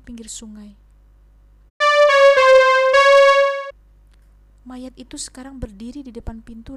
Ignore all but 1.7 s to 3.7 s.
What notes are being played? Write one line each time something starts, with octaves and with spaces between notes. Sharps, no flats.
D5
C#5
C5
C#5